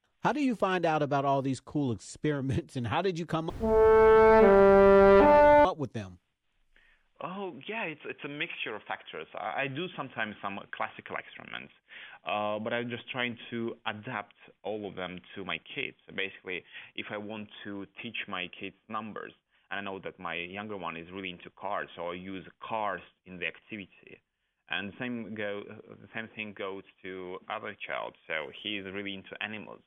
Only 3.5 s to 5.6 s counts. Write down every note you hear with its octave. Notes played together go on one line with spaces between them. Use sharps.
A3
G3
D4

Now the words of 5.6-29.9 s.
up with them? Oh yeah, it's it's a mixture of factors. I, I do sometimes some classical experiments, uh, but I'm just trying to adapt all of them to my kids. Basically, if I want to teach my kids numbers, and I know that my younger one is really into cars, so I use cars in the activity. And same go the same thing goes to other child. So he is really into animals.